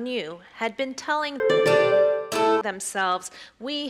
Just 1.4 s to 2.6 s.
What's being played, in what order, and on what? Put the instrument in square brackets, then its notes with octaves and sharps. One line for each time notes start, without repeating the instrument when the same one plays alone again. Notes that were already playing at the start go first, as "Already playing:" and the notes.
Already playing: [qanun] A4 C5
D5
[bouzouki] G3 D4 G4 [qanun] D5
[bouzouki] A3 E4 A4